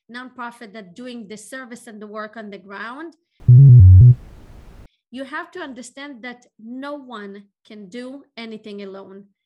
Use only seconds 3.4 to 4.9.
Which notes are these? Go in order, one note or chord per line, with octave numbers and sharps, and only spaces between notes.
B2
C#3
B2
F#2
B2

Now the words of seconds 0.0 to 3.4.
nonprofit that doing the service and the work on the ground,